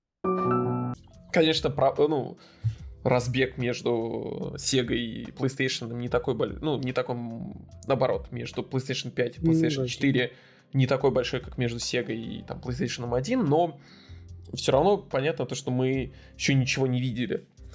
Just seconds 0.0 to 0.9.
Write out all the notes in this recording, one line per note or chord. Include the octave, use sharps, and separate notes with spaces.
F#3 D6
D6
B2
E6
B2